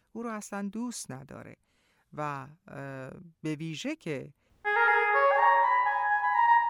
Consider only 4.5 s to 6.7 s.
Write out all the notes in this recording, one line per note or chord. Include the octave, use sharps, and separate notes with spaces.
G#4
A#4
G#4
C#5
G#5
A#5
B5
G#5
G#5
B5
A#5
A#5